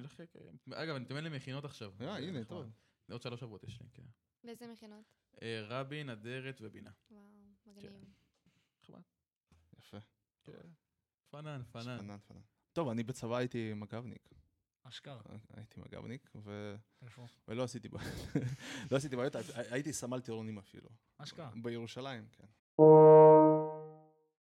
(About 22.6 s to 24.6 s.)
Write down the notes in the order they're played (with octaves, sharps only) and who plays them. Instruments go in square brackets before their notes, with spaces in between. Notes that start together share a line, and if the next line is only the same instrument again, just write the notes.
[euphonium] D#3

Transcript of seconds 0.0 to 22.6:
הולך... אגב, אני מתאמן למכינות עכשיו. אה, הנה, נכון. טוב. עוד שלוש שבועות יש לי, כן. באיזה מכינות? אה, רבין, אדרת ובינה. וואו, מגניב. נחמד. יפה. כן. פנן, פנן. פנן, פנן. טוב, אני בצבא הייתי מג"בניק. אשכרה. הייתי מג"בניק, ו... איפה? ולא עשיתי בעיות. לא עשיתי בעיות, הייתי סמל טירונים אפילו. אשכרה. בירושלים, כן.